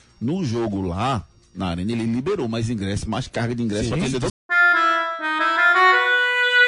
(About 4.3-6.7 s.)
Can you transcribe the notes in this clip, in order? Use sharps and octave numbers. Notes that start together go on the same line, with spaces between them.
F4
E4
D#4
E4
F4
F#4
B4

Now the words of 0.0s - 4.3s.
No jogo lá, na arena, ele liberou mais ingresso, mais carga de ingresso para torcedor